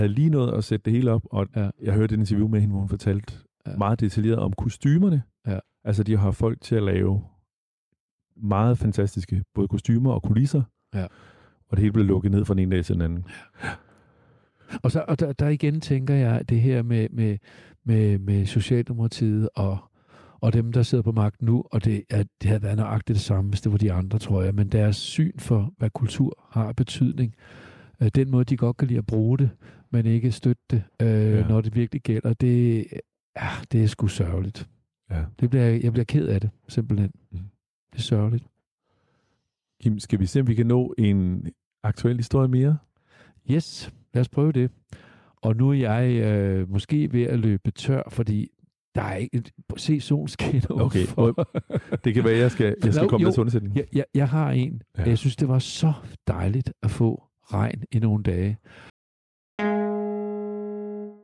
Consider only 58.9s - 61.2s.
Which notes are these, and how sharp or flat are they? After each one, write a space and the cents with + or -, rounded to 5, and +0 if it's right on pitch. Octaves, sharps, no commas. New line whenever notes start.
G#3 +0 F5 -45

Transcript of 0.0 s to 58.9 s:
havde lige nået at sætte det hele op, og ja. jeg hørte et interview med hende, hvor hun fortalte ja. meget detaljeret om kostymerne. Ja. Altså, de har folk til at lave meget fantastiske både kostymer og kulisser. Ja. Og det hele blev lukket ned fra den ene dag til den anden. Ja. Og, så, og der, der igen tænker jeg, det her med, med, med, med Socialdemokratiet og, og dem, der sidder på magten nu, og det, at det havde været nøjagtigt det samme, hvis det var de andre, tror jeg, men deres syn for, hvad kultur har betydning, øh, den måde, de godt kan lide at bruge det, men ikke støtte det, øh, ja. når det virkelig gælder, det, ja, det er sgu sørgeligt. Ja. Det bliver, jeg bliver ked af det, simpelthen. Mm. Det er sørgeligt. Kim, skal vi se, om vi kan nå en aktuel historie mere? Yes, lad os prøve det. Og nu er jeg øh, måske ved at løbe tør, fordi der er ikke... Se, solen skinner Okay, det kan være, jeg skal, jeg skal Nå, komme jo, med til undsætning. Jeg, jeg, jeg har en. Ja. Jeg synes, det var så dejligt at få regn i nogle dage.